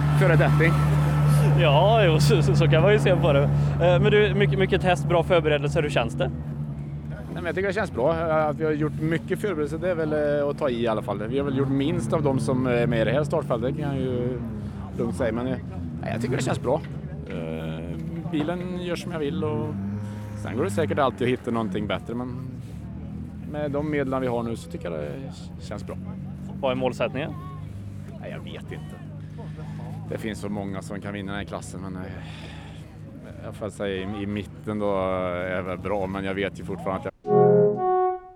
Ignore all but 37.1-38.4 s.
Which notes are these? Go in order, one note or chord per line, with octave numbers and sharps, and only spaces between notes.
C3 F3 G#3 F#4
F#4